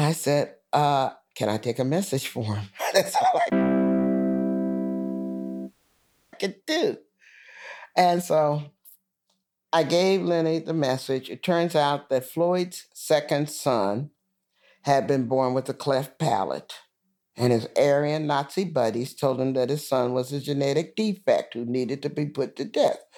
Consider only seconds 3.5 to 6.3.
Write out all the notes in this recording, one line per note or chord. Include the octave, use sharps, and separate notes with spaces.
G3 C4 E4